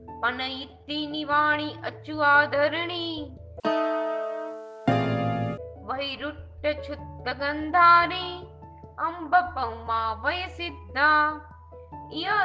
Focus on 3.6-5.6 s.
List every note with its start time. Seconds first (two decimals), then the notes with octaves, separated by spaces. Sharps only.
3.65 A3 D#4 D#6
4.88 A1 A#2 C4 G#4 D5 F5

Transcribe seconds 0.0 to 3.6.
પનૈતિ નિવાણી અચ્યુઆધરણી